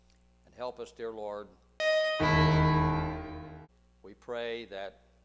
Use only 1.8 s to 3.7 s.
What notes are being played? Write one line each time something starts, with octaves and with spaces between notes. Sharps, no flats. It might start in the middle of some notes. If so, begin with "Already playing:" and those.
Already playing: D#5
E1 D#2 D#3 E4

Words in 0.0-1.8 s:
And help us, dear Lord.